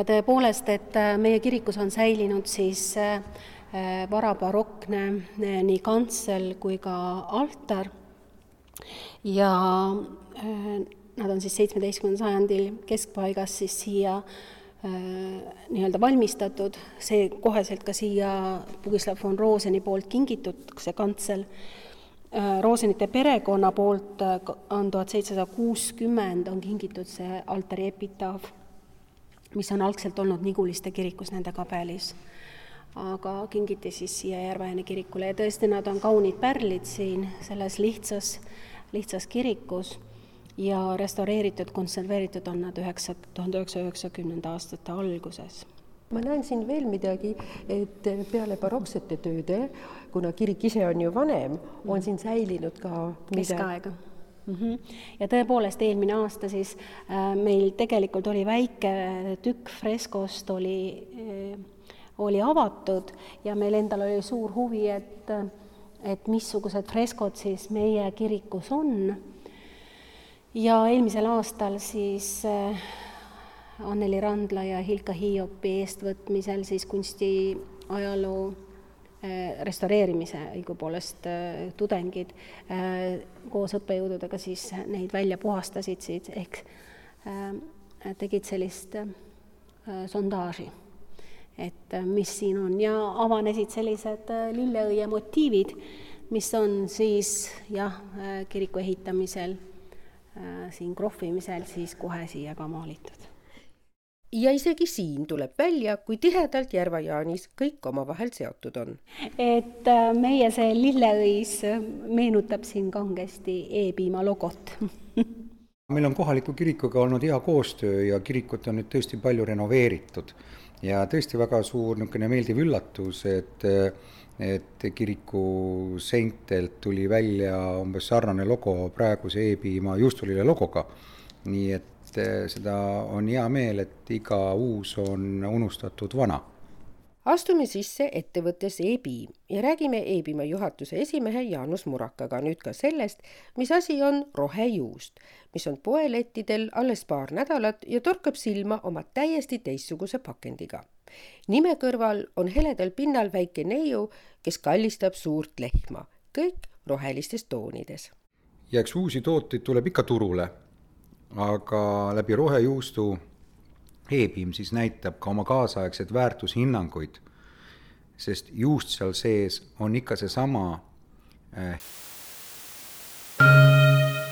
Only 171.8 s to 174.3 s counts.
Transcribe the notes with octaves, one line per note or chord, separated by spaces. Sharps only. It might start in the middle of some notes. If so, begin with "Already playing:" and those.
C#3 D#5 F6